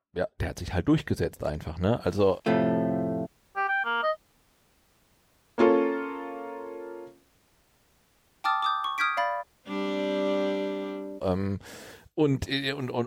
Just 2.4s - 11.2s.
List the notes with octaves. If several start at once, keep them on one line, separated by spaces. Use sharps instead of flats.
F2 A2 C3 A3 F4
G4
G5
A#3
D#5
A#3 C#4 F4 A4
G5 A5 D6 D#6 F6 A6
D6 D#6 G6
C#6
D#6 F6 G6 G#6 B6 D7
D5 F5 B5 A6
G3 C4 D4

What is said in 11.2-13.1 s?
ähm, und, äh, und, und,